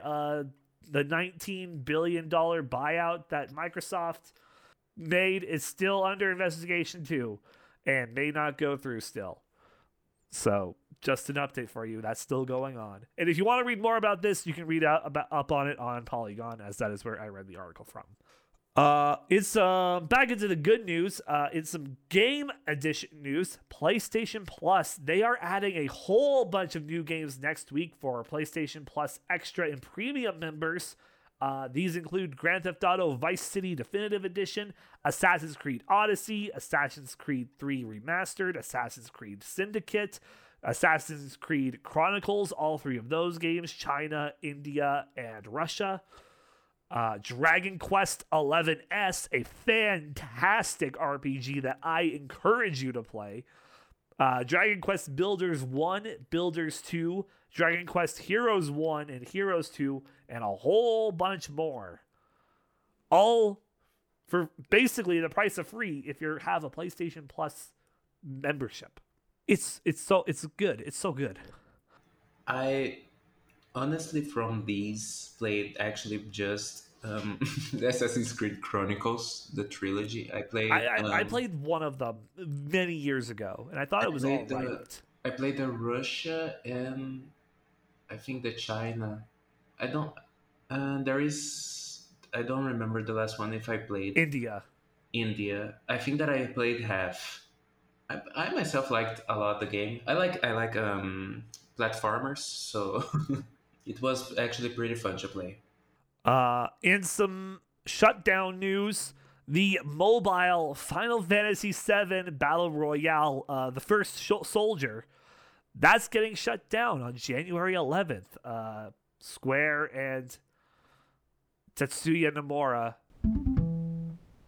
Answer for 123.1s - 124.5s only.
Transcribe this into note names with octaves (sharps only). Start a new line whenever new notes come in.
A3
D4
C4
E3